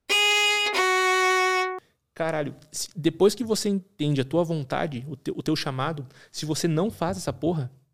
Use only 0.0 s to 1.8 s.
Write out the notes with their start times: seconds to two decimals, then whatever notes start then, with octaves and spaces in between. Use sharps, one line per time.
0.09 G#4
0.74 F#4